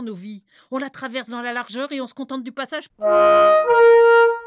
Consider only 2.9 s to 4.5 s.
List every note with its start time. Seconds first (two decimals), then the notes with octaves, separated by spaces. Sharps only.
3.02 G#3 F4 D#5
3.67 A#4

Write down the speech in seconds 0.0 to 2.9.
nos vies. On la traverse dans la largeur et on se contente du passage